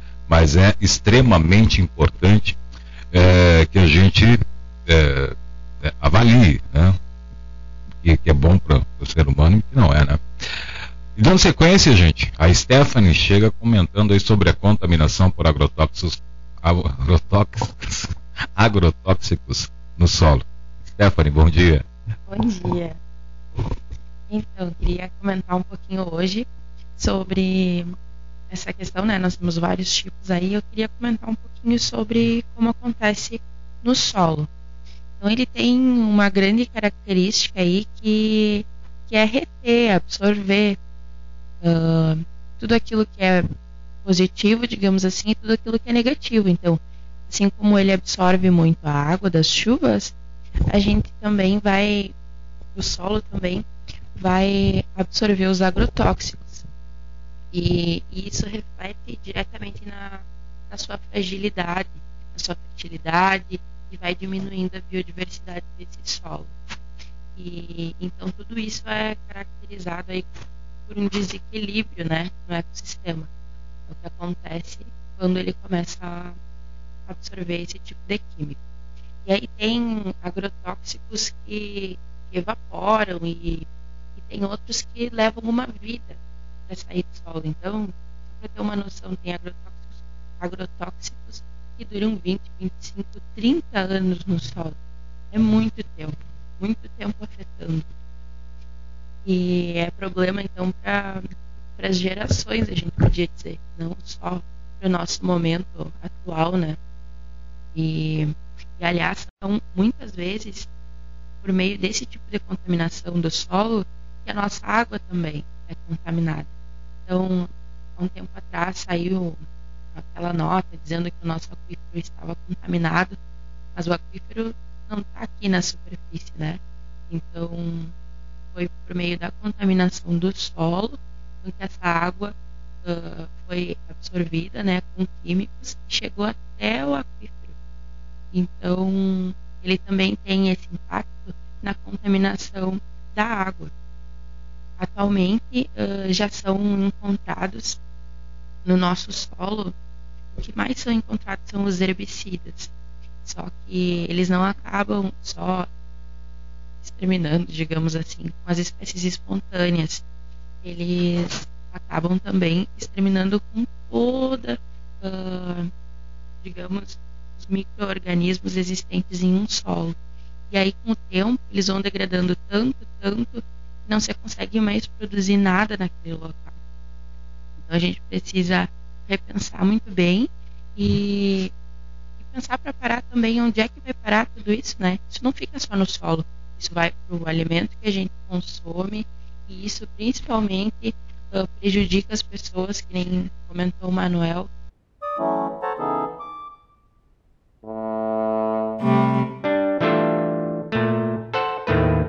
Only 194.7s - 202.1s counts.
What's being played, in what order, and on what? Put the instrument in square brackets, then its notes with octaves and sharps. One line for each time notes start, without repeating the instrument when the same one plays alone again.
[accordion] D5 D#6
E3 F#3 A3 C#4 E4
A4 C5 C#5 F#5 A5 A#5
C#3 E3 B3 D#4 G#4 A4
D6
[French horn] A2
[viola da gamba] C3 G3 A3
[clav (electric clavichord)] G3 D4
E3 G3 A3 D4 F4 A4
A#2 A3
A4 C5 F#5
D#2 A2 D#3 A3 B4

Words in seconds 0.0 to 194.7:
mas é extremamente importante é, que a gente é, é, avalie, né? Que, que é bom para o ser humano e que não é, né? E dando sequência, gente, a Stephanie chega comentando aí sobre a contaminação por agrotóxicos, agrotóxicos, agrotóxicos no solo. Stephanie, bom dia. Bom dia. Então, queria comentar um pouquinho hoje sobre essa questão, né? Nós temos vários tipos aí. Eu queria comentar um pouquinho sobre como acontece no solo. Então, ele tem uma grande característica aí que, que é reter, absorver uh, tudo aquilo que é positivo, digamos assim, e tudo aquilo que é negativo. Então, assim como ele absorve muito a água das chuvas, a gente também vai, o solo também vai absorver os agrotóxicos. E, e isso reflete diretamente na, na sua fragilidade, na sua fertilidade e vai diminuindo a biodiversidade desse solo. E então tudo isso é caracterizado aí por um desequilíbrio né, no ecossistema. É o que acontece quando ele começa a absorver esse tipo de químico. E aí tem agrotóxicos que, que evaporam e, e, tem outros que levam uma vida para sair do solo. Então, só para ter uma noção, tem agrotóxicos, agrotóxicos que duram 20, 25, 30 anos no solo. É muito tempo, muito tempo afetando. E é problema, então, para as gerações, a gente podia dizer, não só para o nosso momento atual, né? E, e, aliás, são muitas vezes por meio desse tipo de contaminação do solo que a nossa água também é contaminada. Então, há um tempo atrás saiu aquela nota dizendo que o nosso aquífero estava contaminado, mas o aquífero não está aqui na superfície, né? Então, foi por meio da contaminação do solo em que essa água uh, foi absorvida né, com químicos e chegou até o aquífero. Então, ele também tem esse impacto na contaminação da água. Atualmente, uh, já são encontrados no nosso solo, o que mais são encontrados são os herbicidas. Só que eles não acabam só exterminando, digamos assim, com as espécies espontâneas. Eles acabam também exterminando com toda, uh, digamos, os micro-organismos existentes em um solo. E aí, com o tempo, eles vão degradando tanto, tanto, que não se consegue mais produzir nada naquele local. Então, a gente precisa repensar muito bem e, e pensar para parar também onde é que vai parar tudo isso, né? Isso não fica só no solo, isso vai para o alimento que a gente consome e isso principalmente uh, prejudica as pessoas, que nem comentou o Manuel,